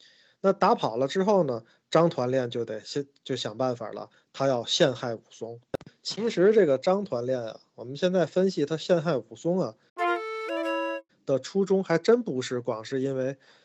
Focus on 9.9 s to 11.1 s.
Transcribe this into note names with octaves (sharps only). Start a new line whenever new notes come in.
F4 A4
A#4
A4
E4 C#5
D5
C#5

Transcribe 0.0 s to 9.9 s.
那打跑了之后呢，张团练就得先就想办法了，他要陷害武松。其实这个张团练啊，我们现在分析他陷害武松啊